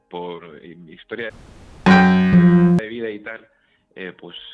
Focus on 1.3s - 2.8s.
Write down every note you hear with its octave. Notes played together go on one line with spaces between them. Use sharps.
F#2 G5
F3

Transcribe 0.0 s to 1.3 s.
por mi historia